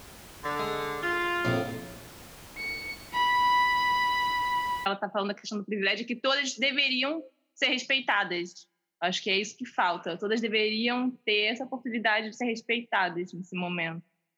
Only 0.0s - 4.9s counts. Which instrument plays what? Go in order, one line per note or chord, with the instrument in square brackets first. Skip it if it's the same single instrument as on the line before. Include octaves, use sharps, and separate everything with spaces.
[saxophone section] D3
[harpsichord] G#3
[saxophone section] F4
[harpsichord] A#1 F2 A2
[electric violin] C#7
B5